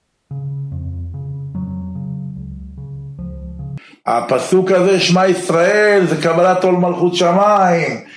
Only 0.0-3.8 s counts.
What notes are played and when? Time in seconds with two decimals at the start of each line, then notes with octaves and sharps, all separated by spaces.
0.31 C#3
0.72 F2
1.14 C#3
1.54 F2 F#3
1.95 C#3
2.36 C#2
2.78 C#3
3.18 C#2 F3
3.59 C#3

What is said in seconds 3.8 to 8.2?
הפסוק הזה שמע ישראל זה קבלת עול מלכות שמיים,